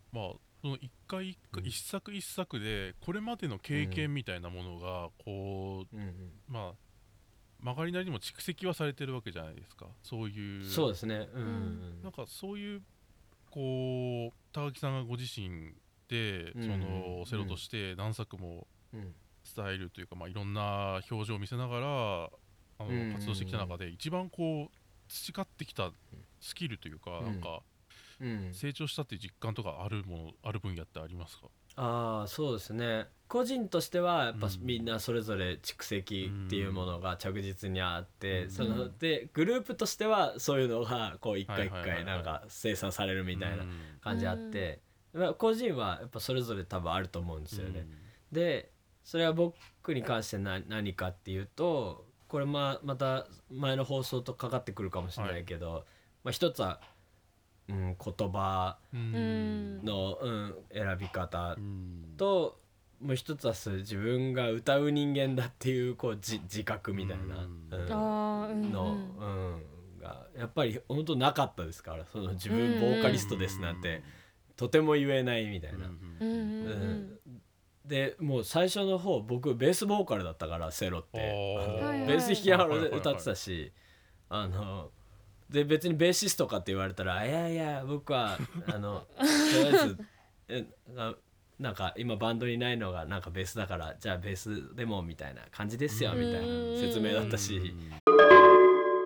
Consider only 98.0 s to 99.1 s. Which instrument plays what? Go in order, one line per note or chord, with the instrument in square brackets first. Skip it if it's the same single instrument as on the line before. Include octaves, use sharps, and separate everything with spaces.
[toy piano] A4
D5
F#4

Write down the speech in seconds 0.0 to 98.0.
まあその一回一回うん。一作一作でこれまでの経験みたいなものがこううんうん。まあ曲がりなりにも蓄積はされてるわけじゃないですか。そういうそうですね。うん。なんかそういうこう高木さんがご自身でうん。そのセロとして何作もうん。スタイルというかまあいろんな表情を見せながらあうん。の活動してきた中で一番こう培ってきたスキルというかうん。なんかうん。成長したっていう実感とかあるものある分野ってありますか？ああそうですね。個人としてはやっぱうん。みんなそれぞれ蓄積っていうものが着実にあって、うん。そのでグループとしてはそういうのがこう一回一はいはいはいはい。回なんか生産されるみたいなうん。感じあって、まあ個人はやっぱそれぞれ多分あると思うんですよね。でそれは僕に関してな何かっていうとこれままた前の放送とかかってくるかもしれないけど、まあ、一つは、うん、言葉の、うん、選び方うん。ともう一つは自分が歌う人間だっていうこうじ自覚みたいな、うん。の、うん、がやっぱり本当なかったですからその自分ボーカリストですなんてとても言えないみたいな。うんでもう最初の方僕ベースボーカルだったからセロって。ベース弾きながら歌ってたしあので別にベーシストかって言われたら「いやいや僕はあのとりあえずえななんか今バンドにないのがなんかベースだからじゃあベースでもみたいな感じですよ」みたいな説明だったし。